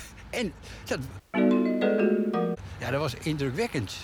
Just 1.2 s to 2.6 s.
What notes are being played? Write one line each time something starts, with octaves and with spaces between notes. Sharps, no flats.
G3 B3 D#4 F#4 A4 D5
F4 C6
D#5
G#3 G#4 A4 B4 D5 D#5
G#3 A3 F4 F#4 G#4
F3 A#4 F#5 D6